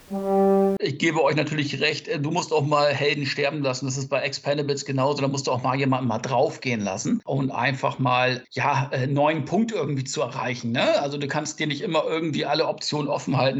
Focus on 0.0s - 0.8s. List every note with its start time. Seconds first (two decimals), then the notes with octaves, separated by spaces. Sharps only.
0.11 G3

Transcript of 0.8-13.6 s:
Ich gebe euch natürlich recht, äh, du musst auch mal Helden sterben lassen. Das ist bei Expendables genauso. Da musst du auch mal jemanden mal draufgehen lassen und einfach mal, ja, einen äh, neuen Punkt irgendwie zu erreichen. Ne? Also du kannst dir nicht immer irgendwie alle Optionen offen halten.